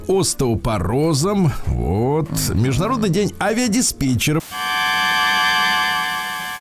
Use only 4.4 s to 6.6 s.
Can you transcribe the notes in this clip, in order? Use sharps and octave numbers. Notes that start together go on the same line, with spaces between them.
F#5 A5 C6 D6 G6 G#6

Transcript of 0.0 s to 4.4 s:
остеопорозом, вот. Международный день авиадиспетчера,